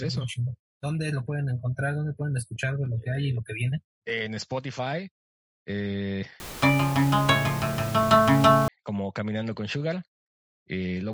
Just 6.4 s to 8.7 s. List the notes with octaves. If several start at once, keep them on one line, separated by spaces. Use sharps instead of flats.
C#3 D5
F3
C#3
G#3
A2 C#5
F3
A2
A2
A3
A3
C#3
A3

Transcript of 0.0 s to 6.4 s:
eso. chingón. ¿Dónde lo pueden encontrar? ¿Dónde pueden escuchar de lo que hay y lo que viene? En Spotify, eh,